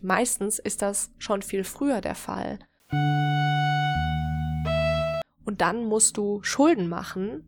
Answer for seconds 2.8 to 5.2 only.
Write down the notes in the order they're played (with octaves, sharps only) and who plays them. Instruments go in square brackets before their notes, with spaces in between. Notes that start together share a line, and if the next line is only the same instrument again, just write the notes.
[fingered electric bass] D3 [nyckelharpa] F#5
[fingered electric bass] D#2
[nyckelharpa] E5